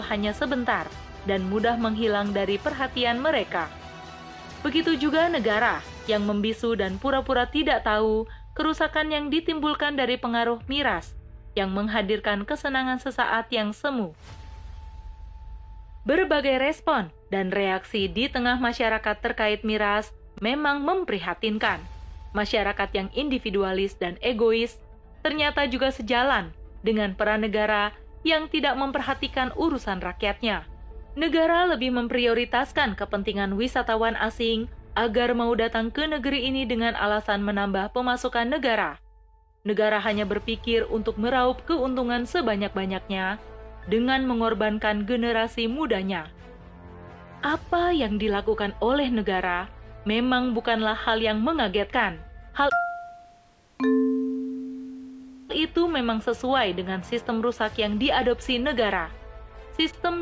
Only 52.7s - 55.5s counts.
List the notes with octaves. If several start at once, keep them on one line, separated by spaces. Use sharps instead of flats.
F5 F6
C4 A4